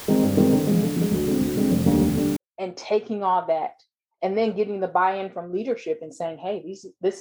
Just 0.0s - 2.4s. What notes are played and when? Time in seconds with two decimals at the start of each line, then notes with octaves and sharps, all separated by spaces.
0.08 D#3 G#3 C4 D#4
0.23 G2
0.37 D#3 G#3 C4 D#4
0.52 D3
0.67 F3 G#3
0.82 D3
0.96 F3
1.01 G#3
1.11 D2
1.27 D3 G#3 C4
1.41 D2
1.56 D3 G#3 C4
1.70 F1
1.86 D#2 D3 G3 D4
2.00 F1
2.15 D3 G3 D4